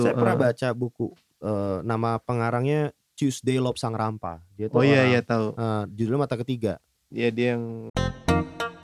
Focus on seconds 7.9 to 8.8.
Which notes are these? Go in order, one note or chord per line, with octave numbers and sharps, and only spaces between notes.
F1 C4
F2 D#3 A#3
A#3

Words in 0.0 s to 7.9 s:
saya pernah baca buku eh, nama pengarangnya Tuesday Lobsang Rampa. Dia tuh Oh iya orang, iya tahu. eh, judulnya Mata Ketiga. Ya dia yang